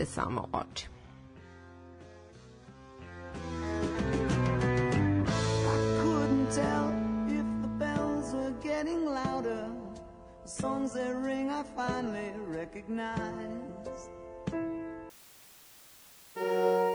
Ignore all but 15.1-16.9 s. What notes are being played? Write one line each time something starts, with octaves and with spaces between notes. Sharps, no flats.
F#3 A#4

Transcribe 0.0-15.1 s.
samo oči. if the bells getting louder. Songs they ring I finally recognize.